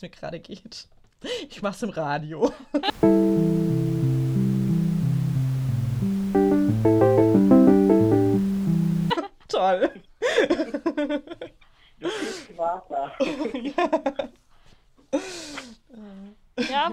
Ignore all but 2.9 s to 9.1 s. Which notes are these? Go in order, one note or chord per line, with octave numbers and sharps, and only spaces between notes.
G3 E4 A4
E3
C3
C3
G3
E3
C3
C3
A2
G3
G3 D4 G4
D4
A2
E4 A4
A2 G4 C5
E4 A4
G3 D4
C4 E4
G3 D4 G4
E4 A4
A2
D4 G4
G3
E3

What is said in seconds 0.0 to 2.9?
mir gerade geht. Ich mache es im Radio.